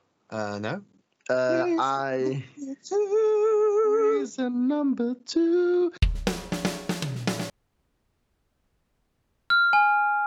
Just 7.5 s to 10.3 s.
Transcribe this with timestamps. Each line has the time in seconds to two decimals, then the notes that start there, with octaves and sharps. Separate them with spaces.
9.50 F6
9.73 G#5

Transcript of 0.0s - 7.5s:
Uh, no. Uh, Reason I reason number two.